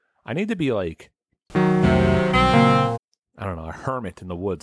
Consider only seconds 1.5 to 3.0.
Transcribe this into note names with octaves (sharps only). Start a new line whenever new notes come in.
D#3 F#3
C2 F2 C3 A3
B1 G3 C4
A#2 C#3